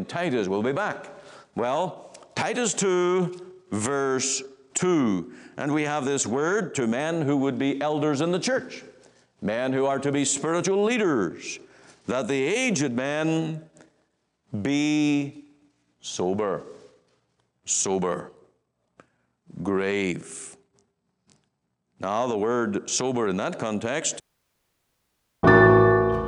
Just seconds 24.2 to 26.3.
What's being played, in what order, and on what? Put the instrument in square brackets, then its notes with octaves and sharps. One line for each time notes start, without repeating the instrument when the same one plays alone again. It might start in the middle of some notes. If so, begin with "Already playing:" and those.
[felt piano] A1 F#4 A#4 D6 A6